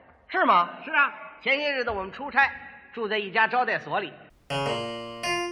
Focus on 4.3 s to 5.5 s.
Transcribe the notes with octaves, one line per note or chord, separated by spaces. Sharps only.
C#3
A#2
F4